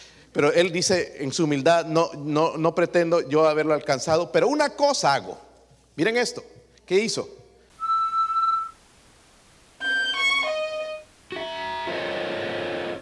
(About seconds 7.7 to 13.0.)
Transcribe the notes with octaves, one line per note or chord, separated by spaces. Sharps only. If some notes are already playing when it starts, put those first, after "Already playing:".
E6
G6
C#6
D#5
F#4 E5
F4 A4 A#4 C5 C#5 D#5